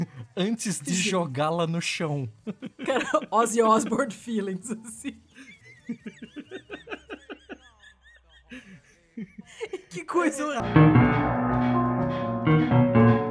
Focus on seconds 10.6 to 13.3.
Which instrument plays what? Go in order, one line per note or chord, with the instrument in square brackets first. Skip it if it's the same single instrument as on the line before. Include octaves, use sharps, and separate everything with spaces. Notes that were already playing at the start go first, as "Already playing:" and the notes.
Already playing: [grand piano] A#1 G#3
[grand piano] A#1 [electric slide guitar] D#3
[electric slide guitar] B2
[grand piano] B1 [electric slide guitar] D3
[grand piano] B3
B2
F4
F#3
A#2
[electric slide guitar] D#3 [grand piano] B3
[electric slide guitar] B2 [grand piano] F#3
[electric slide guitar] A#2 [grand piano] D3